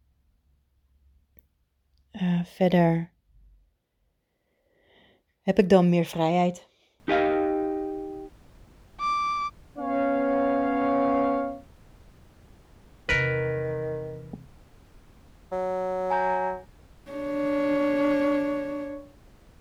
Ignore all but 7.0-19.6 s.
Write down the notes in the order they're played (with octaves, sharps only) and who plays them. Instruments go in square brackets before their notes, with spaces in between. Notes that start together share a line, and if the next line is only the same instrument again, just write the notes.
[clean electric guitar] D#4 G4 D#5 F5
[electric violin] D6
[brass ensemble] B3 C#4 C#5 F5
[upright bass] E2 C3 [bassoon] D#3 [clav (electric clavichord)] A#4 B4
[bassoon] F#3
[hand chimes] G#5 A#5 G6
[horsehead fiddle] D4 C#5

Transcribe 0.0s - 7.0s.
uh, verder heb ik dan meer vrijheid